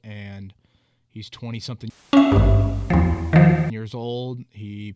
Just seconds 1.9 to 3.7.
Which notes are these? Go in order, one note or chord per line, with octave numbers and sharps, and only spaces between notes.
C#4 E5
G#1 G2
E2 F3
D#3 F3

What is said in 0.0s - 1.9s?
and he's 20 something